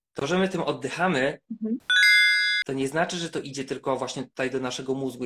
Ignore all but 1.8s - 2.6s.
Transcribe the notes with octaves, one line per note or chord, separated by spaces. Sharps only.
F#6
G#6
C7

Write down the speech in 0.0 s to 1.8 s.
to, że my tym oddychamy, Mhm.